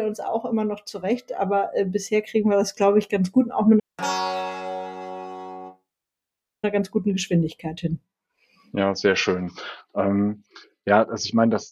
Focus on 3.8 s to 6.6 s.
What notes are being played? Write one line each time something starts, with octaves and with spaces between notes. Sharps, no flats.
F#2 C#4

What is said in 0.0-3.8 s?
uns auch immer noch zurecht, aber äh, bisher kriegen wir das, glaube ich, ganz gut auch mit